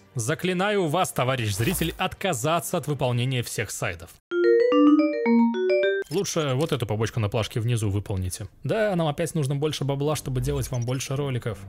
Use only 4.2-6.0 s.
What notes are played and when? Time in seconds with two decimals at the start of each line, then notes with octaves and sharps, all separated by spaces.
4.31 F4
4.44 A#4
4.60 B4
4.72 D4
4.87 D#4
4.99 D5
5.13 A#4
5.26 A#3
5.39 A#5
5.54 F#4
5.70 D5
5.83 G4